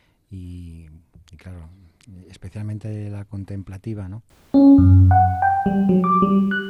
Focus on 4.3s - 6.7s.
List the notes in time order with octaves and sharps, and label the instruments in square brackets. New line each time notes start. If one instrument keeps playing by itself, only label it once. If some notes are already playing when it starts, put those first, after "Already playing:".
[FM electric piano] C#4
F#2
F#5
G5
G3
F#3
D6
G3
F#6